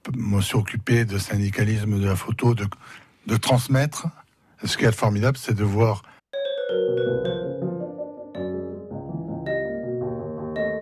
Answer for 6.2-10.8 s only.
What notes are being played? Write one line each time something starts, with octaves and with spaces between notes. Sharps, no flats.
C#5
C5
B4
F#3 A#4
B2
B4
C2
F3 C5
C#3
F3
D4
D4
D4
F#2 D5
G#3
G#3
C#2
E3
C#2
G3 D#5
A#3
B2
D#2
D#2
D#2
A3 D#5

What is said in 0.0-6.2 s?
me suis occupé de syndicalisme de la photo, de, de transmettre. Ce qui est formidable, c'est de voir